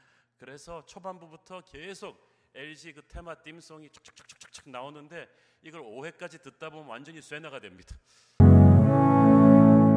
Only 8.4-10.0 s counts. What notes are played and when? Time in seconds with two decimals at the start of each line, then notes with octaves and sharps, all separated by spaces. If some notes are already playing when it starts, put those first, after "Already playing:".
Already playing: F#2 C#3 E3 G#3 B3
8.85 A2 E3 A3 C#4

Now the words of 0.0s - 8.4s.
그래서 초반부부터 계속 LG 그 테마 띵송이 촉촉촉촉촉 나오는데 이걸 5회까지 듣다 보면 완전히 쇠뇌가 됩니다.